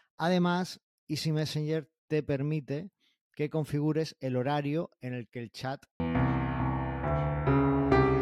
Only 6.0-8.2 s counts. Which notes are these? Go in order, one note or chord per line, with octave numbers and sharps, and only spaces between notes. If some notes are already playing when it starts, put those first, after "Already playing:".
Already playing: E2
C2
C2
D2
C#3
C2 G4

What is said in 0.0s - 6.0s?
Además, Easy Messenger te permite que configures el horario en el que el chat